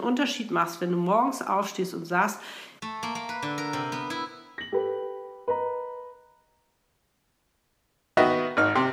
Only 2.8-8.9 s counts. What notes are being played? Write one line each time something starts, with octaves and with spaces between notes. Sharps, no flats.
A3
A#3
A#3
B4
D3
A#4
C3
B3
E4
A#6 F#7
G4 A4 B4
B4 D#5 A#5
D#3 B3 F#4 D#5 E5
G#1 D#4 F6
C3 C4